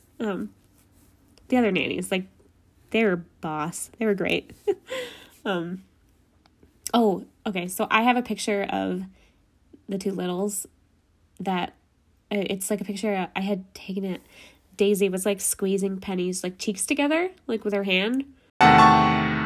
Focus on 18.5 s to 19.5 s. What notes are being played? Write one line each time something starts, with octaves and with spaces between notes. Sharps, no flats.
E2 C3 D#3 A3 F#5 A5
A5 C#6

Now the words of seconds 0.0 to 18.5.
Um, the other nannies, like they were boss. They were great. um, oh, okay. So I have a picture of the two littles that it's like a picture I had taken it. Daisy was like squeezing Penny's like cheeks together, like with her hand,